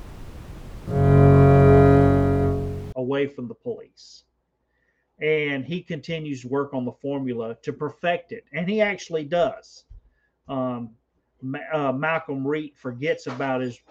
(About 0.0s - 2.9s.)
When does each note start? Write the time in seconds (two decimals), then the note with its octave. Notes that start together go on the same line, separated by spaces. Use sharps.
0.90 F#1 C#3